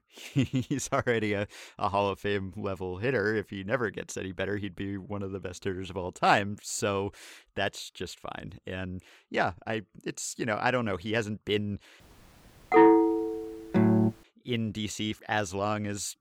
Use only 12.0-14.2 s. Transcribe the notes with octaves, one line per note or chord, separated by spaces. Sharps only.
E4 A4 F#5
A2 F#3